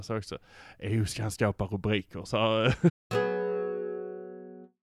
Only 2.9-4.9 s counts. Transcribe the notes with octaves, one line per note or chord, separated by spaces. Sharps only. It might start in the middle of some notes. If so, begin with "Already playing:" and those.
F#3 B3 G#4